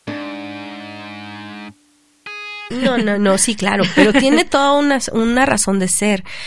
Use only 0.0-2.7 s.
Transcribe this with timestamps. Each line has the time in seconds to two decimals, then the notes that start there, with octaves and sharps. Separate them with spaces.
0.08 G#2 D4
2.27 G#4